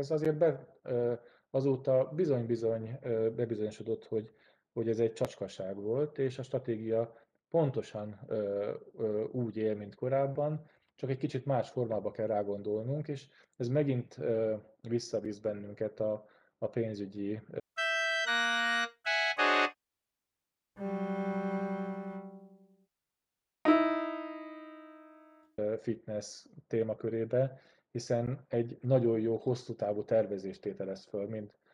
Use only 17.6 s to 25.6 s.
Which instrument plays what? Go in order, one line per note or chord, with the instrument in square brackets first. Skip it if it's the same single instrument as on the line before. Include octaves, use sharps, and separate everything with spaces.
[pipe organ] E5 G6
A#3 F#6 A#6
E5 F#5 G#5
D4 F#4 G#4 C5 C#5 D#5
[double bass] F#3 G3
[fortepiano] D#4 E4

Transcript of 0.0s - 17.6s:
Ez azért be, azóta bizony-bizony bebizonyosodott, hogy, hogy ez egy csacskaság volt, és a stratégia pontosan úgy él, mint korábban, csak egy kicsit más formába kell rágondolnunk, és ez megint visszavisz bennünket a, a pénzügyi